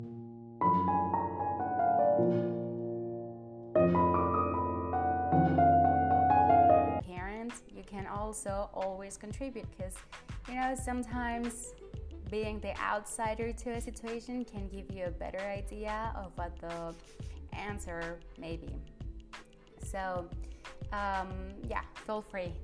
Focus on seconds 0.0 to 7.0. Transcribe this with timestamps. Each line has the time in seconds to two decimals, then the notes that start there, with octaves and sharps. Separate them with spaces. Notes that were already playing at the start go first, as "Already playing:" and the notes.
Already playing: A#2
0.61 F#2 F3 B5
0.88 G#5
1.14 A#5
1.40 G#5
1.60 F#5
1.79 F5
1.99 D5
2.18 A#2 F3
3.75 F2 F3 D#5
3.95 B5
4.14 D6
4.34 D#6
4.54 B5
4.93 F#5
5.32 F2 D#3 F#5
5.47 F#5
5.58 F5
5.84 F#5
6.11 F#5
6.30 G#5
6.49 F5
6.69 D#5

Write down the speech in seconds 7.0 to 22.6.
parent, you can also always contribute because, you know, sometimes being the outsider to a situation can give you a better idea of what the answer may be. So, um, yeah, feel free